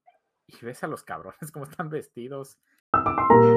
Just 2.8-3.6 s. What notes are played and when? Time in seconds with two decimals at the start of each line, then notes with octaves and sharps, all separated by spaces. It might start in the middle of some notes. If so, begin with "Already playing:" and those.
2.94 E6
3.06 D6
3.18 C6
3.30 A#2 G3 A#3 A#4 A#5